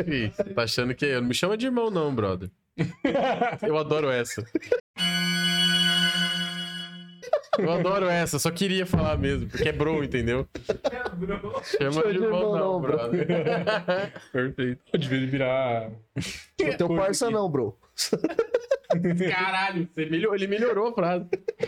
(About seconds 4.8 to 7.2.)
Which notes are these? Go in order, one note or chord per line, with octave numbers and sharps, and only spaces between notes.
F3 F#6 G#6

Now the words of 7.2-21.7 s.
Eu adoro essa, só queria falar mesmo, porque é bro, entendeu? Chama Show de de irmão, irmão, não, não, bro. brother. Perfeito. Devia virar. Não teu parça não, bro. Caralho, você melhor- ele melhorou a frase.